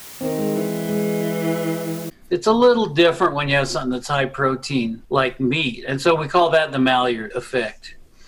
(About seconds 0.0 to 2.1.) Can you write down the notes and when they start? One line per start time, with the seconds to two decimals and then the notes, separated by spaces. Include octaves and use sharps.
0.21 D#3 C4
0.38 G#3
0.55 E3
0.89 G#3